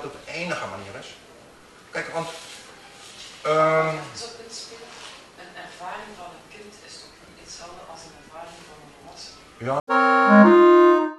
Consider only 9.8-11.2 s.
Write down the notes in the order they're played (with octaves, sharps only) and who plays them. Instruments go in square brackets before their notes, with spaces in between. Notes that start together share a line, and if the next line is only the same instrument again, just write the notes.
[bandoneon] C4 A#4 C#5
[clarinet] G#3
[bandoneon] D#4 [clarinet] F4